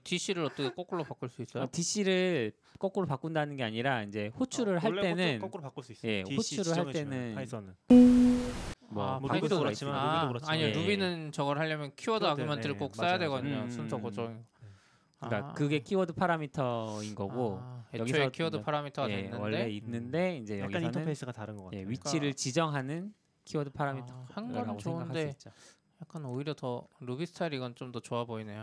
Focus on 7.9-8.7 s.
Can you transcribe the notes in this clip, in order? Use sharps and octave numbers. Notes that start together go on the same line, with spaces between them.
B3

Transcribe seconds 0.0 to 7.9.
DC를 어떻게 거꾸로 바꿀 수 있어요? 어, DC를 거꾸로 바꾼다는 게 아니라 이제 호출을 어, 할 원래 때는 거꾸로, 거꾸로 바꿀 수 있어요. 예, DC 호출을 할 때는 파이썬은